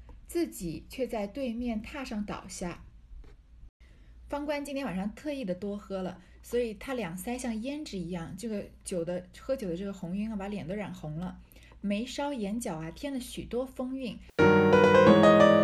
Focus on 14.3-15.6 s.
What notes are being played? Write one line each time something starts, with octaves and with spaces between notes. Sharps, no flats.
G2 D#3 F#3 A#4
B4
B4
C5
G#2 E3 G#3 C#5
D#5
D5